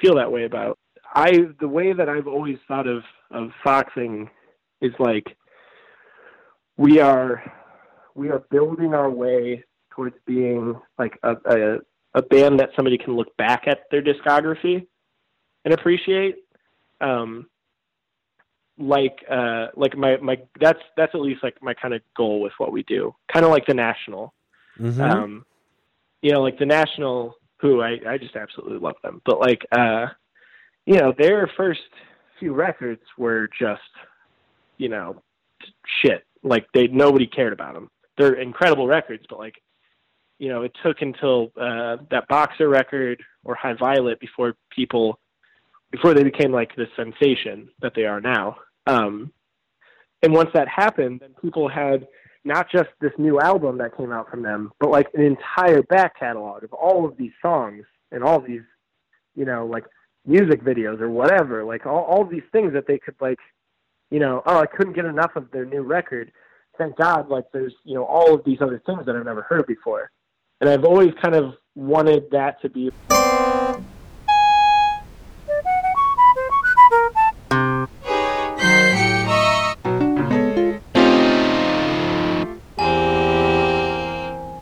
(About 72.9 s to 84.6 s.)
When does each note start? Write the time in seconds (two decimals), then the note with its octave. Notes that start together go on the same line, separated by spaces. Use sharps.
73.10 B3 C4 D5 C6
74.28 G#5
75.48 D5
75.65 F#5
75.83 F#5
75.96 C#6
76.17 B5
76.36 C5
76.51 C#6
76.63 F#6
76.77 B5
76.91 A#4
77.15 A5
77.51 C3
78.05 D#4 G4 G#4 B4 C#5
78.59 D#3 F#3 C5 G6 B6 C7
78.95 A2 G4 G5 C#7
79.28 D#5 E5 A#5 C#6 E6
79.85 B2 F#3
80.01 D4 F#4
80.16 A#2 C#3
80.31 G#3 B3 A4 C#5
80.57 F4
80.95 F3 A3 C4 C#4 D#4 F4 G4
82.79 E2 A#3 C4 G4 G#5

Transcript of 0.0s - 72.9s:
feel that way about. I the way that I've always thought of of foxing is like we are we are building our way towards being like a, a a band that somebody can look back at their discography and appreciate. Um, like uh, like my my that's that's at least like my kind of goal with what we do. Kind of like the National. Mm-hmm. Um, you know, like the National, who I I just absolutely love them, but like uh, you know, their first few records were just you know shit. Like they nobody cared about them. They're incredible records, but like you know, it took until uh, that Boxer record or High Violet before people before they became like the sensation that they are now. Um, and once that happened, then people had not just this new album that came out from them, but like an entire back catalog of all of these songs and all these, you know, like music videos or whatever, like all, all these things that they could like, you know, oh, I couldn't get enough of their new record. Thank God, like there's, you know, all of these other things that I've never heard before. And I've always kind of wanted that to be